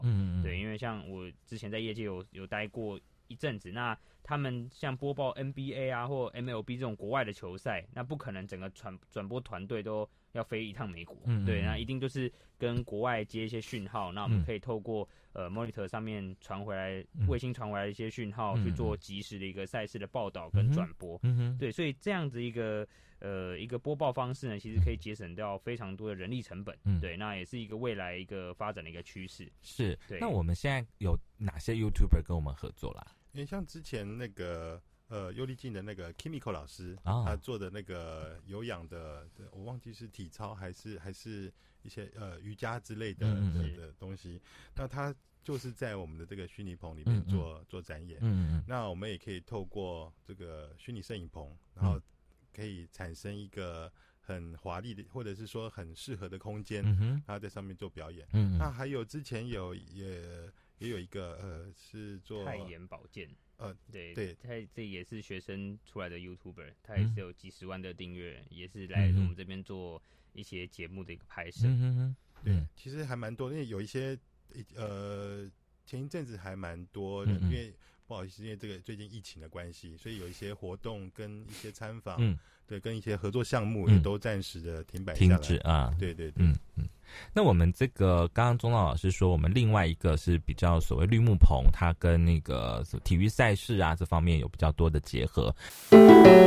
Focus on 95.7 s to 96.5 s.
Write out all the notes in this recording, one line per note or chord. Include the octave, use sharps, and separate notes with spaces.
A3 G4
E4 F#4
F#3 G4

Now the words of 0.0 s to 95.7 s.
嗯嗯。对，因为像我之前在业界有有待过一阵子，那他们像播报 NBA 啊或 MLB 这种国外的球赛，那不可能整个传转播团队都。要飞一趟美国，对，那一定就是跟国外接一些讯号，那我们可以透过呃 monitor 上面传回来，卫星传回来一些讯号去做及时的一个赛事的报道跟转播，对，所以这样子一个呃一个播报方式呢，其实可以节省掉非常多的人力成本，嗯对，那也是一个未来一个发展的一个趋势。是，对那我们现在有哪些 YouTuber 跟我们合作啦？因为像之前那个。呃，尤力静的那个 Kimiko 老师，他做的那个有氧的，我忘记是体操还是还是 一些呃瑜伽之类的的东西。那他就是在我们的这个虚拟棚里面做做展演。嗯嗯。那我们也可以透过这个虚拟摄影棚，然后可以产生一个很华丽的，或者是说很适合的空间，然后在上面做表演。嗯。那还有之前有也也有一个呃是做太妍保健。呃，对对，他这也是学生出来的 YouTuber，他也是有几十万的订阅，也是来我们这边做 一些节目的一个拍摄。嗯对，其实还蛮多，因为有一些呃，前一阵子还蛮多的，因为不好意思，因为这个最近疫情的关系，所以有一些活动跟一些参访，嗯对，跟一些合作项目也都暂时的停摆停止啊。对对对，嗯嗯。那我们这个刚刚钟道老师说，我们另外一个是比较所谓绿幕棚，它跟那个体育赛事啊这方面有比较多的结合。